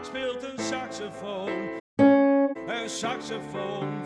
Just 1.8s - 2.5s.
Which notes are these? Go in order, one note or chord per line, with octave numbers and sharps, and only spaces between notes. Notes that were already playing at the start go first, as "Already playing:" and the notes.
C#4